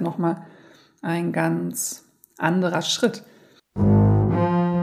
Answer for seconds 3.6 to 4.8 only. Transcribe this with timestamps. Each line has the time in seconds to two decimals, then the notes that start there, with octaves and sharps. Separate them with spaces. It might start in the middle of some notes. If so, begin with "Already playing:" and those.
3.78 G#1
4.33 F3